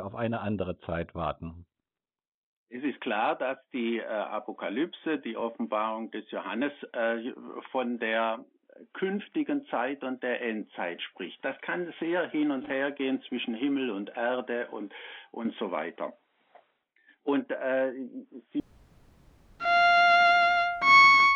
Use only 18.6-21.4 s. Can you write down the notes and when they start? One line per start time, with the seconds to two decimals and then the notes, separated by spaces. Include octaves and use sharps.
19.65 F5
20.85 C#6